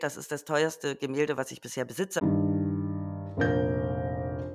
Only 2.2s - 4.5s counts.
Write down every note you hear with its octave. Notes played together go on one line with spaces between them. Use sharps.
G2 D#3
F1 A#1 A#4 G6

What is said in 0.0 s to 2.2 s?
Das ist das teuerste Gemälde, was ich bisher besitze.